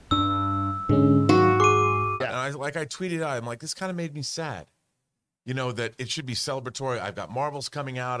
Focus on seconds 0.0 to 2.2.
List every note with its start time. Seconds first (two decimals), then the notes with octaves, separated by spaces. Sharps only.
0.11 G2 D4 E6
0.89 G#2 D3 G#3 C#4
1.29 D#3 F#3 F#4
1.60 G#4 C6 D6 D#7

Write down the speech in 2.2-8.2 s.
Yeah. And I like I tweeted out, I'm like, this kind of made me sad. You know, that it should be celebratory. I've got Marvels coming out.